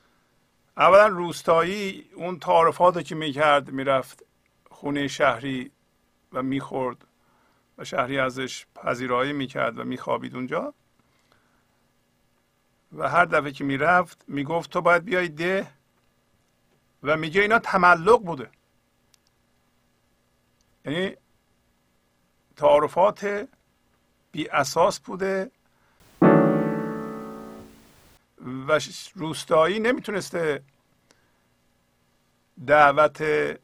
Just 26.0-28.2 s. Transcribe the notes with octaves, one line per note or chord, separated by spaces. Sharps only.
D#3 E3 F#3 A3 C#4 D4